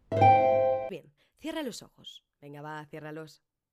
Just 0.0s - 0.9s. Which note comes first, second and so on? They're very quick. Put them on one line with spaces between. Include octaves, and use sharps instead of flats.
E5 C5 G5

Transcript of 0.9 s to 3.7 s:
bien, cierra los ojos. Venga, va, ciérralos.